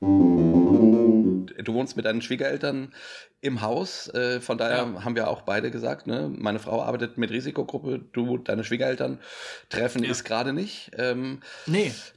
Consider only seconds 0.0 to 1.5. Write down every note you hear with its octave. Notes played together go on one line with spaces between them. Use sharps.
G2
F2
E2
F2
G2
A#2
A2
A#2
A2
F#2